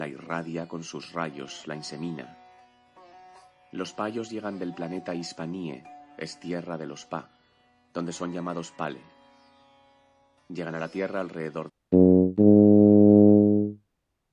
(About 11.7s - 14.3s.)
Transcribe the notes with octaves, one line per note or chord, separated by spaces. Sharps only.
F#2
G#2